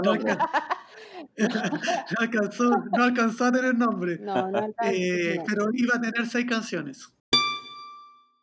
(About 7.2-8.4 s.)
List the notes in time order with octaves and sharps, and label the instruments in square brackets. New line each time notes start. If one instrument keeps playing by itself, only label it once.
[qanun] D6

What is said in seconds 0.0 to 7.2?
No nombre. no, alcanzó, no alcanzó a tener nombre. No, no alcanza, Eh, pero iba a tener seis canciones.